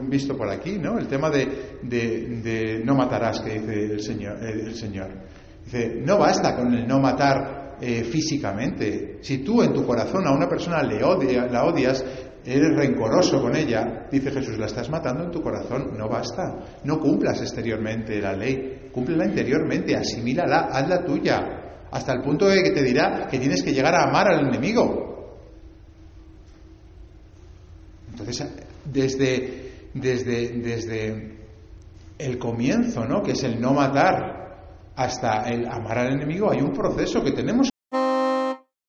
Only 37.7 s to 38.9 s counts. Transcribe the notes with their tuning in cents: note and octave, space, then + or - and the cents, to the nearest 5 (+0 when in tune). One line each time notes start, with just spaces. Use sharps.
C4 +5 D#4 +0